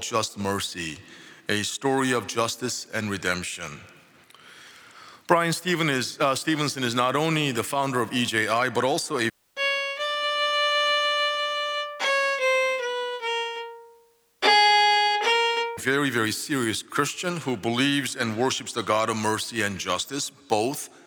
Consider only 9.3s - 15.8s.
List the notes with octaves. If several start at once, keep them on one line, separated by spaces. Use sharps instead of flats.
C#5
D5
C#5
C5
B4
A#4
G#4
A#4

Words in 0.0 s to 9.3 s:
Just Mercy, a story of justice and redemption. Steven is, uh, Stevenson is not only the founder of EJI, but also a